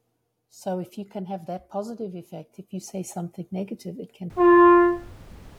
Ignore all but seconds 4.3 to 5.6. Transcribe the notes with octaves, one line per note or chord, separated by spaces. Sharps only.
F4